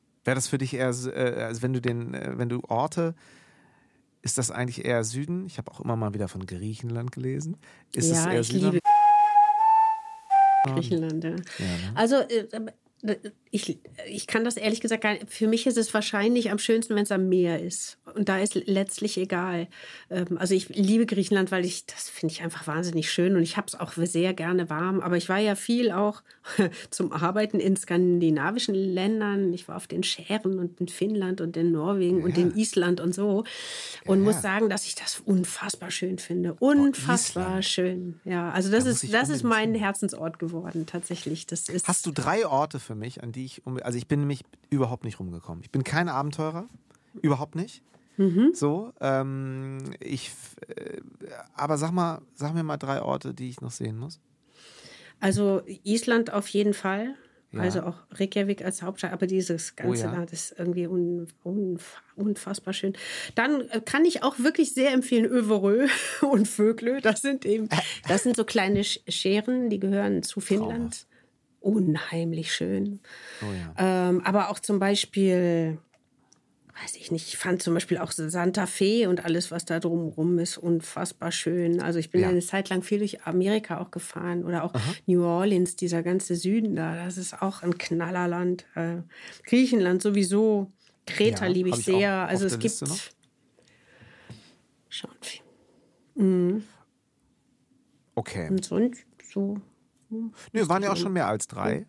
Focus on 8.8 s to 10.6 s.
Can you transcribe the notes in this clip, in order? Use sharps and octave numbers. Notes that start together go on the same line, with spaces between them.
G#5
A5
G5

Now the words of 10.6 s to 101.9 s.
Griechenland. Ja. Ja, ne? Also äh, ich, ich kann das ehrlich gesagt gar nicht. Für mich ist es wahrscheinlich am schönsten, wenn es am Meer ist. Und da ist letztlich egal. Ähm, Also ich liebe Griechenland, weil ich, das finde ich einfach wahnsinnig schön und ich habe es auch sehr gerne warm. Aber ich war ja viel auch zum Arbeiten in skandinavischen Ländern. Ich war auf den Schären und in Finnland und in Norwegen und in Island und so. Und Ja. muss sagen, dass ich das unfassbar schön finde. Unfassbar Island. schön. Ja, also das Da ist, das ist mein Herzensort geworden, tatsächlich. Das ist. Hast du drei Orte für mich, an die ich, unbe- also ich bin nämlich überhaupt nicht rumgekommen. Ich bin kein Abenteurer, überhaupt nicht. Mhm. So, ähm, ich, äh, aber sag mal, sag mir mal drei Orte, die ich noch sehen muss. Also Island auf jeden Fall. Ja. Also auch Reykjavik als Hauptstadt, aber dieses ganze Oh ja. Land ist irgendwie un, unf- unfassbar schön. Dann äh, kann ich auch wirklich sehr empfehlen Överö und Vöglö. Das sind eben, das sind so kleine Sch- Scheren, die gehören zu Finnland. Unheimlich schön. Oh ja. Ähm, aber auch zum Beispiel, weiß ich nicht, ich fand zum Beispiel auch Santa Fe und alles, was da drumherum ist, unfassbar schön. Also ich bin Ja. eine Zeit lang viel durch Amerika auch gefahren oder auch New Orleans, dieser ganze Süden da, das ist auch ein Knallerland. Äh, Griechenland sowieso, Kreta Ja, liebe ich ich sehr. Also es gibt noch. schon viel. Okay. Und sonst so. Nö, waren ja auch schon mehr als drei.